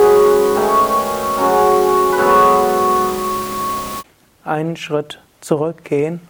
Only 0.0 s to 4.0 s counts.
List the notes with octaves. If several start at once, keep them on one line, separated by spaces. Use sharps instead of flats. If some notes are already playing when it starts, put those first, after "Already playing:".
Already playing: G#2 F#3 C#4 G#4 B4
D#3 A3 C#4
C#3 F#3 C#4
B4
G#2 F#3 B3 A4 C#5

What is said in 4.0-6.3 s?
einen Schritt zurückgehen